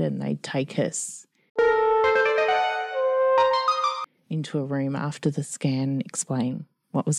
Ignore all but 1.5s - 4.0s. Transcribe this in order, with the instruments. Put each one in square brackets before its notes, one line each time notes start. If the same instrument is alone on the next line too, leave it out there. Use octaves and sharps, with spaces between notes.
[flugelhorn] A4 [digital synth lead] A#4
[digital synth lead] C5
C5
D5
D#5
F#5
[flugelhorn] C5
[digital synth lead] A#5
C6
D#6
D6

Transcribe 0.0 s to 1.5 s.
and they'd take us